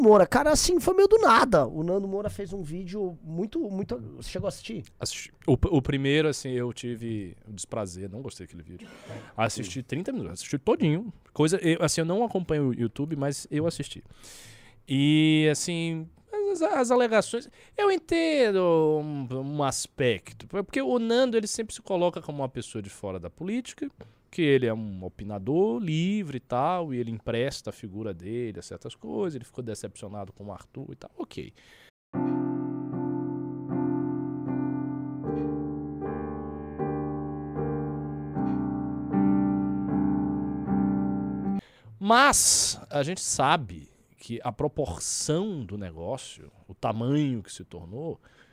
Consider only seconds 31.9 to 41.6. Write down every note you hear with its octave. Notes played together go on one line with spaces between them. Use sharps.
C3 F3 D4
C3 F3 D4
C3 F3 D4
C3 F3 D4
D2 D3 A#3 G4
D2 D3 A#3 G4
D2 D3 A#3 G4
D2 D3 A#3 G4
D2 C3 G3 D4
D2 C3 G3 D4
D2 C3 G3 D4
D2 C3 G3 D4
G3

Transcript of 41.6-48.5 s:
Mas a gente sabe que a proporção do negócio, o tamanho que se tornou,